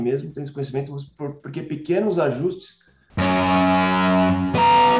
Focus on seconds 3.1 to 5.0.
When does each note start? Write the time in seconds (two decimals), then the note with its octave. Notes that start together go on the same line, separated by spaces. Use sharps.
3.18 F#2 C#4
4.55 B3 A#5